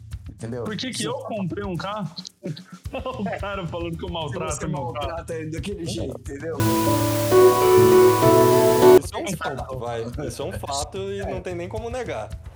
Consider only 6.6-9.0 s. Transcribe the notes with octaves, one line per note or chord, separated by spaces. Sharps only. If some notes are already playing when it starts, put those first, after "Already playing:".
Already playing: A2 B4
D4
D4 F#4 B4
A4 D5
A2
F#4 B4
B2 E4 A4
E4 A4
B3
D4 F#4